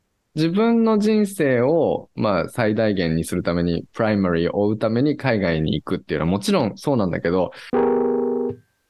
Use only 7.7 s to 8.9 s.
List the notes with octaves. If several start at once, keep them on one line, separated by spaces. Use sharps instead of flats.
B3 G4 G#4 A#4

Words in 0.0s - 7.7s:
自分の人生を、まあ、最大限にするために、プライマリーを追うために海外に行くっていうのはもちろんそうなんだけど、